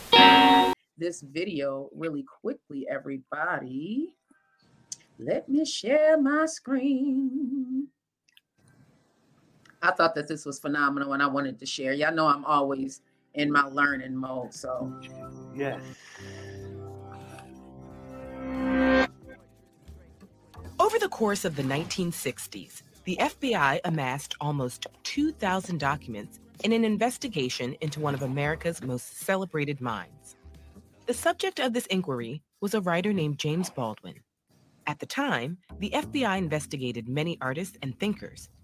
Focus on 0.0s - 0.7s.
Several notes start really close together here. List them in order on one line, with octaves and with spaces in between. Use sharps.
A#4 F#4 C4 C#4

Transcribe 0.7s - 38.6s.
this video really quickly, everybody. Let me share my screen. I thought that this was phenomenal and I wanted to share. Y'all know I'm always in my learning mode. So, Yes. Over the course of the 1960s, the FBI amassed almost 2,000 documents in an investigation into one of America's most celebrated minds. The subject of this inquiry was a writer named James Baldwin. At the time, the FBI investigated many artists and thinkers,